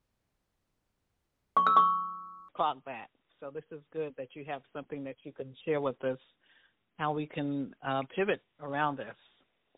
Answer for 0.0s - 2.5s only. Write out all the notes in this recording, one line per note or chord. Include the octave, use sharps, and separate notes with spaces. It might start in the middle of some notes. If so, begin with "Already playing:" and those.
C#6
E6
C#6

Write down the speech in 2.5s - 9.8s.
clock back. So this is good that you have something that you can share with us, how we can uh, pivot around this.